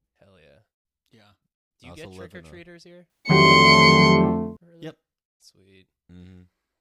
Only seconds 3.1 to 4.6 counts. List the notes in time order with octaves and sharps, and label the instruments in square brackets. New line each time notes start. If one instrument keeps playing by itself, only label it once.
[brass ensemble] F2 D3 A3 [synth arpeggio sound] D#3 F#3 G4 [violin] C6 C#7